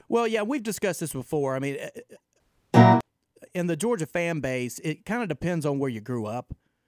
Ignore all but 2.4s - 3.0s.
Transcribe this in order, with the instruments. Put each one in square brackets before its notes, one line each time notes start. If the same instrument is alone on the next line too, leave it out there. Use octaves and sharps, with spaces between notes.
[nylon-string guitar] A#2 F#3 A#3 E4 A#4